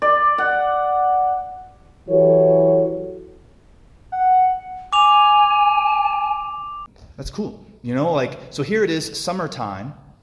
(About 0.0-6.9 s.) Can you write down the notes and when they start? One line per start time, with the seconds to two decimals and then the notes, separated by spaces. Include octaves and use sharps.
0.02 D5
0.38 F#5
2.09 E3 F#3 F#4 G4 A4 C#5
4.12 F#5
4.93 G#5 D6 F7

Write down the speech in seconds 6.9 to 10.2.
that's cool. You know, like, so here it is, summertime.